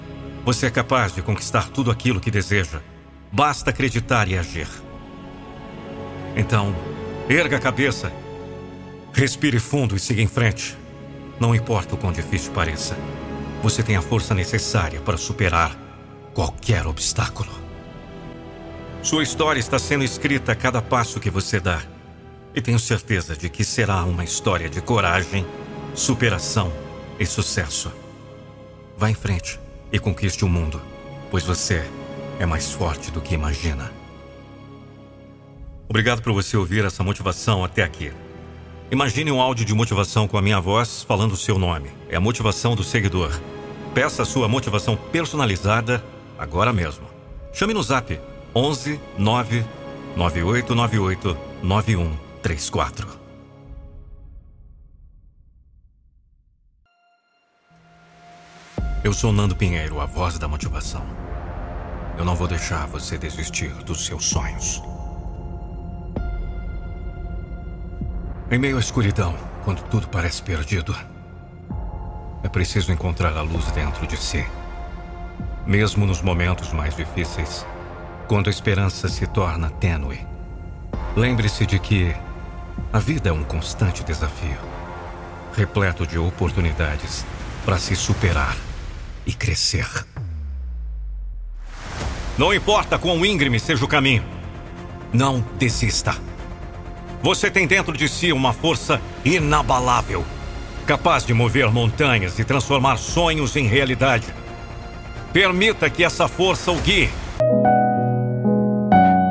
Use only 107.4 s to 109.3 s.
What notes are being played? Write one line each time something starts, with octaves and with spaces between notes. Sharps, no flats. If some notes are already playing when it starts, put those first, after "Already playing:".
Already playing: B2 D#5
G#3 B3
F#5
B2
G#3 B3
F#2 F#5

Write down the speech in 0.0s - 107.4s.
Você é capaz de conquistar tudo aquilo que deseja. Basta acreditar e agir. Então, erga a cabeça, respire fundo e siga em frente. Não importa o quão difícil pareça, você tem a força necessária para superar qualquer obstáculo. Sua história está sendo escrita a cada passo que você dá. E tenho certeza de que será uma história de coragem, superação e sucesso. Vá em frente e conquiste o mundo, pois você é mais forte do que imagina. Obrigado por você ouvir essa motivação até aqui. Imagine um áudio de motivação com a minha voz falando o seu nome. É a motivação do seguidor. Peça a sua motivação personalizada agora mesmo. Chame no zap 11 9 9898 9134. Eu sou Nando Pinheiro, a voz da motivação. Eu não vou deixar você desistir dos seus sonhos. Em meio à escuridão, quando tudo parece perdido, é preciso encontrar a luz dentro de si. Mesmo nos momentos mais difíceis, quando a esperança se torna tênue. Lembre-se de que a vida é um constante desafio, repleto de oportunidades para se superar e crescer. Não importa quão íngreme seja o caminho, não desista. Você tem dentro de si uma força inabalável, capaz de mover montanhas e transformar sonhos em realidade. Permita que essa força o guie,